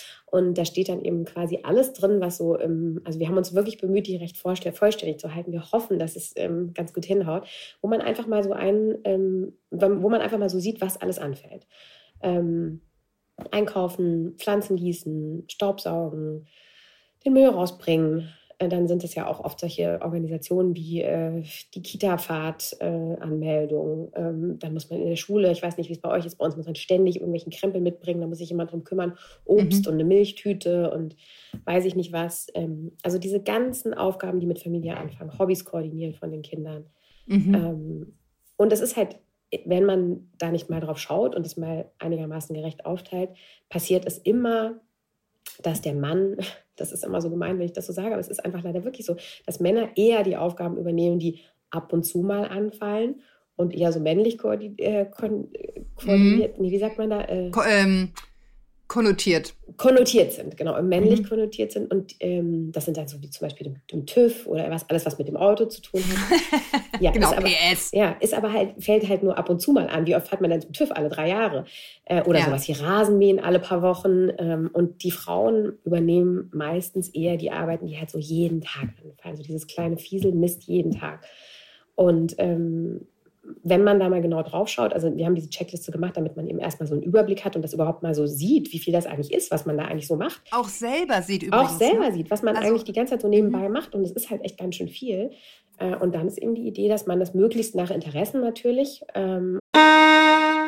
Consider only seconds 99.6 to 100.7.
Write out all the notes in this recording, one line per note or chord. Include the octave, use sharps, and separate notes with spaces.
D#4